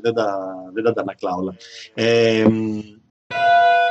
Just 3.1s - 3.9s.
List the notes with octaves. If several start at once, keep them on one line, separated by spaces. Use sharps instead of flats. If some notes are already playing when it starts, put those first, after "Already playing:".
B4 F5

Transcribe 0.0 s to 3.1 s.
δεν τα, δεν τα αντανακλά όλα. Ε,